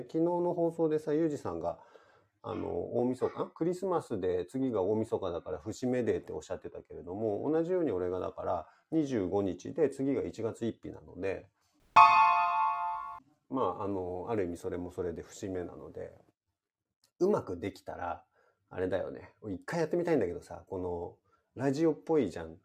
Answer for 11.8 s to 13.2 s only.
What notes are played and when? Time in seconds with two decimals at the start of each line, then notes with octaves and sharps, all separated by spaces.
11.96 F5 A5 C6 C#6 D#6 D#7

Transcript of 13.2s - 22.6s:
まあ、あの、ある意味それもそれで節目なので、うまくできたら、あれだよね。一回やってみたいんだけどさ、この、ラジオっぽいじゃん。